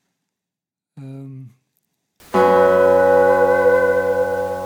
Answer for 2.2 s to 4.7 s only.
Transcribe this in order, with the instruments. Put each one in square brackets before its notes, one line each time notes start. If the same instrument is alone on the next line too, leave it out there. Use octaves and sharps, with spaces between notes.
[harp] F#2 [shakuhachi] B4